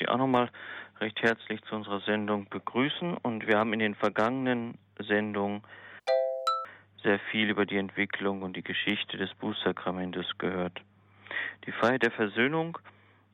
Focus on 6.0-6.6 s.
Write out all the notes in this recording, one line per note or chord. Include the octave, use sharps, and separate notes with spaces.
C5 E5 G5
E6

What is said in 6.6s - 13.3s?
sehr viel über die Entwicklung und die Geschichte des Bußsakramentes gehört. Die Feier der Versöhnung